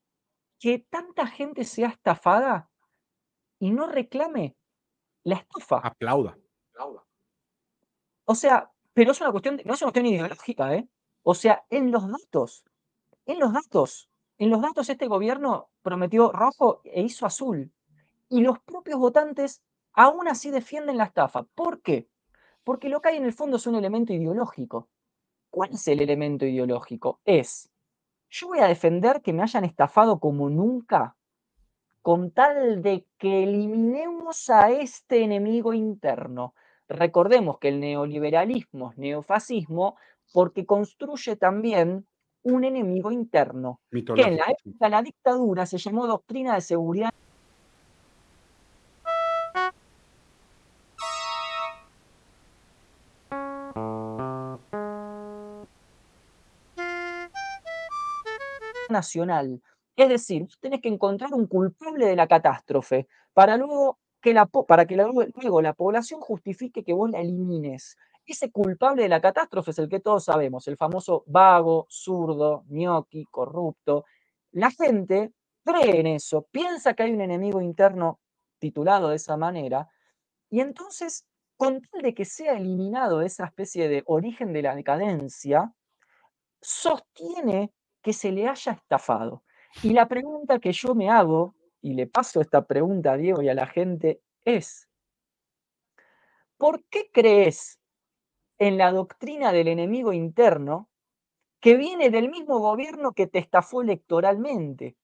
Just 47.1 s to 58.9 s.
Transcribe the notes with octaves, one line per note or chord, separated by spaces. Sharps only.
E5
F#4
E5 A#5 C#6 D#6 E6
C#4
A2
C3
G#3
F4
G5
E5
D6
A4
C#5
A4
B4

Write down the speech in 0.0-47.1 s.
que tanta gente sea estafada y no reclame la estafa. Aplauda. O sea, pero es una cuestión, no es una cuestión ideológica, ¿eh? O sea, en los datos, en los datos, en los datos este gobierno prometió rojo e hizo azul. Y los propios votantes aún así defienden la estafa. ¿Por qué? Porque lo que hay en el fondo es un elemento ideológico. ¿Cuál es el elemento ideológico? Es, yo voy a defender que me hayan estafado como nunca, con tal de que eliminemos a este enemigo interno. Recordemos que el neoliberalismo es neofascismo porque construye también un enemigo interno, que en la época de la dictadura se llamó doctrina de seguridad